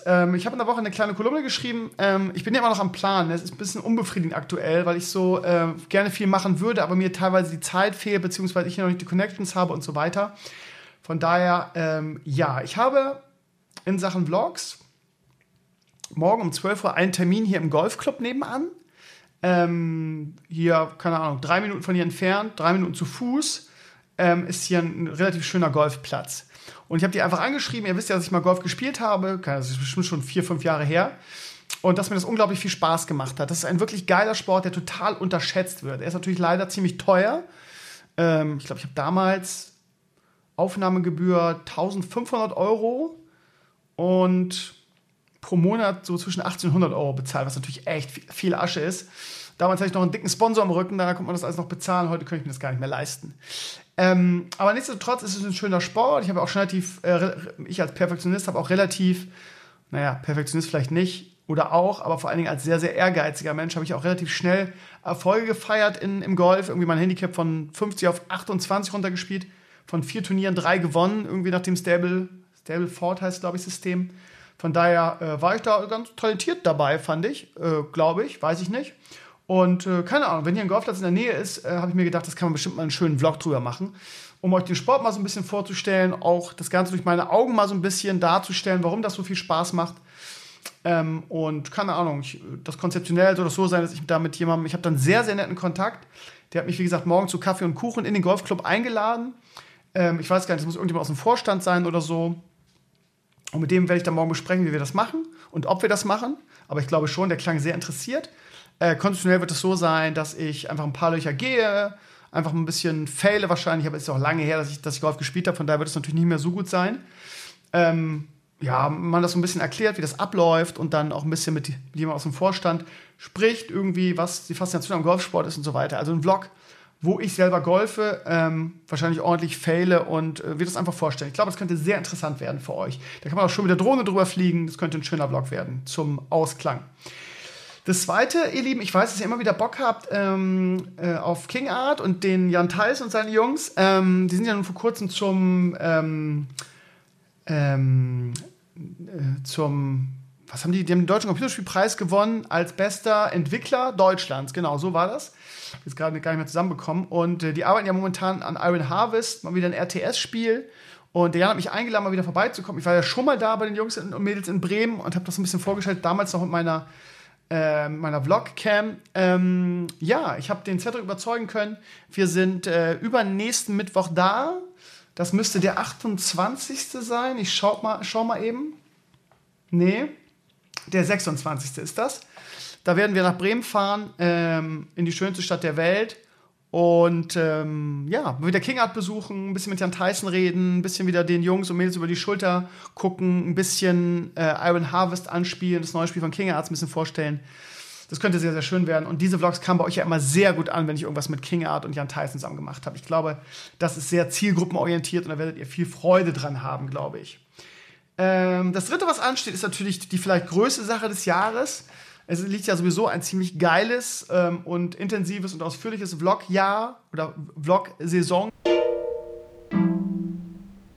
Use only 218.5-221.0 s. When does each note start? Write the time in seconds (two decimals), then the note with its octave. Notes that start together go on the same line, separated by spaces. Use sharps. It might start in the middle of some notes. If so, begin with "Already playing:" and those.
218.65 F4 A#4 B4 D5 D#5 A5
219.71 F3 G3 E4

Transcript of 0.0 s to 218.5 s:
Ähm, ich habe in der Woche eine kleine Kolumne geschrieben. Ähm, ich bin ja immer noch am Plan. Es ist ein bisschen unbefriedigend aktuell, weil ich so äh, gerne viel machen würde, aber mir teilweise die Zeit fehlt, beziehungsweise ich noch nicht die Connections habe und so weiter. Von daher, ähm, ja, ich habe in Sachen Vlogs morgen um 12 Uhr einen Termin hier im Golfclub nebenan. Ähm, hier, keine Ahnung, drei Minuten von hier entfernt, drei Minuten zu Fuß, ähm, ist hier ein relativ schöner Golfplatz. Und ich habe die einfach angeschrieben. Ihr wisst ja, dass ich mal Golf gespielt habe. Das ist bestimmt schon vier, fünf Jahre her. Und dass mir das unglaublich viel Spaß gemacht hat. Das ist ein wirklich geiler Sport, der total unterschätzt wird. Er ist natürlich leider ziemlich teuer. Ähm, ich glaube, ich habe damals Aufnahmegebühr 1500 Euro. Und pro Monat so zwischen 1800 Euro bezahlt, was natürlich echt viel Asche ist. Damals hatte ich noch einen dicken Sponsor am Rücken, da konnte man das alles noch bezahlen. Heute könnte ich mir das gar nicht mehr leisten. Ähm, aber nichtsdestotrotz ist es ein schöner Sport. Ich habe auch schon relativ, äh, ich als Perfektionist habe auch relativ, naja, Perfektionist vielleicht nicht oder auch, aber vor allen Dingen als sehr, sehr ehrgeiziger Mensch habe ich auch relativ schnell Erfolge gefeiert in, im Golf. Irgendwie mein Handicap von 50 auf 28 runtergespielt, von vier Turnieren drei gewonnen, irgendwie nach dem Stable, Stable Ford heißt, glaube ich, System. Von daher äh, war ich da ganz talentiert dabei, fand ich, äh, glaube ich, weiß ich nicht. Und äh, keine Ahnung, wenn hier ein Golfplatz in der Nähe ist, äh, habe ich mir gedacht, das kann man bestimmt mal einen schönen Vlog drüber machen, um euch den Sport mal so ein bisschen vorzustellen, auch das Ganze durch meine Augen mal so ein bisschen darzustellen, warum das so viel Spaß macht. Ähm, und keine Ahnung, ich, das konzeptionell soll das so sein, dass ich da mit jemandem, ich habe dann sehr, sehr netten Kontakt. Der hat mich, wie gesagt, morgen zu Kaffee und Kuchen in den Golfclub eingeladen. Ähm, ich weiß gar nicht, das muss irgendjemand aus dem Vorstand sein oder so. Und mit dem werde ich dann morgen besprechen, wie wir das machen und ob wir das machen. Aber ich glaube schon, der klang sehr interessiert. Äh, konditionell wird es so sein, dass ich einfach ein paar Löcher gehe, einfach ein bisschen faile wahrscheinlich, aber es ist auch lange her, dass ich, dass ich Golf gespielt habe, von daher wird es natürlich nicht mehr so gut sein. Ähm, ja, man das so ein bisschen erklärt, wie das abläuft und dann auch ein bisschen mit jemandem aus dem Vorstand spricht, irgendwie, was die Faszination am Golfsport ist und so weiter. Also ein Vlog, wo ich selber golfe, ähm, wahrscheinlich ordentlich faile und äh, wir das einfach vorstellen. Ich glaube, es könnte sehr interessant werden für euch. Da kann man auch schon mit der Drohne drüber fliegen. Das könnte ein schöner Vlog werden zum Ausklang. Das zweite, ihr Lieben, ich weiß, dass ihr immer wieder Bock habt ähm, äh, auf King Art und den Jan Theis und seine Jungs. Ähm, die sind ja nun vor kurzem zum ähm, ähm äh, zum was haben die? Die haben den Deutschen Computerspielpreis gewonnen als bester Entwickler Deutschlands. Genau, so war das jetzt gerade gar nicht mehr zusammenbekommen. Und äh, die arbeiten ja momentan an Iron Harvest, mal wieder ein RTS-Spiel. Und der Jan hat mich eingeladen, mal wieder vorbeizukommen. Ich war ja schon mal da bei den Jungs und Mädels in Bremen und habe das ein bisschen vorgestellt, damals noch mit meiner, äh, meiner Vlog-Cam. Ähm, ja, ich habe den Cedric überzeugen können. Wir sind äh, übernächsten Mittwoch da. Das müsste der 28. sein. Ich schau mal, schau mal eben. Nee, der 26. ist das. Da werden wir nach Bremen fahren, ähm, in die schönste Stadt der Welt. Und ähm, ja, wieder King Art besuchen, ein bisschen mit Jan Tyson reden, ein bisschen wieder den Jungs und Mädels über die Schulter gucken, ein bisschen äh, Iron Harvest anspielen, das neue Spiel von King Arts ein bisschen vorstellen. Das könnte sehr, sehr schön werden. Und diese Vlogs kamen bei euch ja immer sehr gut an, wenn ich irgendwas mit King Art und Jan Tyson zusammen gemacht habe. Ich glaube, das ist sehr zielgruppenorientiert und da werdet ihr viel Freude dran haben, glaube ich. Ähm, das dritte, was ansteht, ist natürlich die vielleicht größte Sache des Jahres. Es liegt ja sowieso ein ziemlich geiles ähm, und intensives und ausführliches Vlog-Jahr oder Vlog-Saison